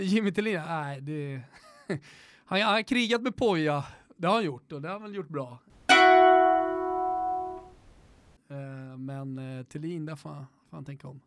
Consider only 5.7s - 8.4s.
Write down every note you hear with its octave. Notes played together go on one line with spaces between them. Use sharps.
E4 F#4 F#5